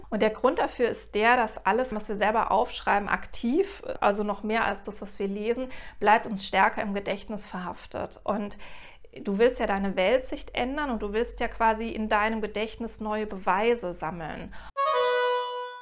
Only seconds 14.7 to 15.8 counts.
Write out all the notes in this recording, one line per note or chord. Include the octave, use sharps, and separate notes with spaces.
C#5
D#5
B4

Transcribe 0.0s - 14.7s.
Und der Grund dafür ist der, dass alles, was wir selber aufschreiben, aktiv, also noch mehr als das, was wir lesen, bleibt uns stärker im Gedächtnis verhaftet. Und du willst ja deine Weltsicht ändern und du willst ja quasi in deinem Gedächtnis neue Beweise sammeln.